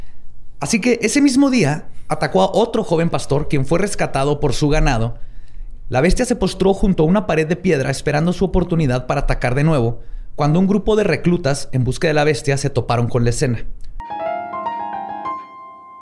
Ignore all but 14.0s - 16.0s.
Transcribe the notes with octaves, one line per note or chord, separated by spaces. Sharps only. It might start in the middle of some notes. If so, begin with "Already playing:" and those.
Already playing: A#5
G#5
E5
F5
C6
A#5
G#5
G5
G#5
C6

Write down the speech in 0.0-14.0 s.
Así que ese mismo día atacó a otro joven pastor, quien fue rescatado por su ganado. La bestia se postró junto a una pared de piedra esperando su oportunidad para atacar de nuevo, cuando un grupo de reclutas en busca de la bestia se toparon con la escena.